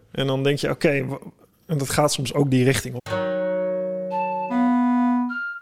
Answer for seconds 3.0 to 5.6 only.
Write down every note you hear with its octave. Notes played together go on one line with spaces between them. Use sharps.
D#3 F#3
A5
B3 F5
F6